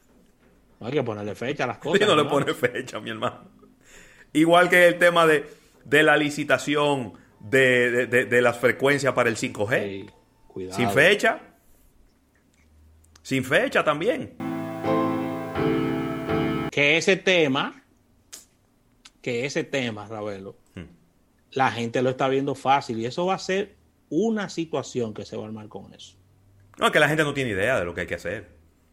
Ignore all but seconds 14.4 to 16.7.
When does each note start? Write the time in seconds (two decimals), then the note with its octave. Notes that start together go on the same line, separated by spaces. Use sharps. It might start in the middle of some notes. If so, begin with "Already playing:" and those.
Already playing: A2 E3 C4
14.84 A2 E3 C4 A4 C5
15.55 D2 C3 E3 A3
16.27 D2 C3 E3 A3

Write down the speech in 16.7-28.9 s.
Que ese tema, que ese tema, Ravelo, hmm. la gente lo está viendo fácil y eso va a ser una situación que se va a armar con eso. No, es que la gente no tiene idea de lo que hay que hacer.